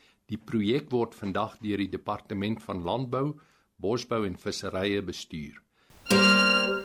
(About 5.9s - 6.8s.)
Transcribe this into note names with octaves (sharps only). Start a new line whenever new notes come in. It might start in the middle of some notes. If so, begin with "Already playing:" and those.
G3 A#3 C5 F6